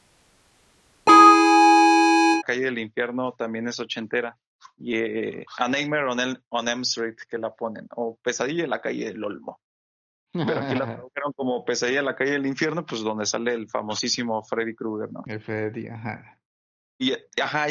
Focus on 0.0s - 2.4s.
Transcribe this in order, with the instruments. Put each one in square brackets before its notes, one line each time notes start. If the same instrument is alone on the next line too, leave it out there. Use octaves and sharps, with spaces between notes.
[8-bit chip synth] E4 G#5 [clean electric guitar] G#4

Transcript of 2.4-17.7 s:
calle del infierno también es ochentera. Y eh, A Nightmare on, El- on Elm Street que la ponen, o Pesadilla en la calle del Olmo. Pero aquí la tradujeron como Pesadilla en la calle del infierno, pues donde sale el famosísimo Freddy Krueger, ¿no? El Freddy, ajá. Y, ajá,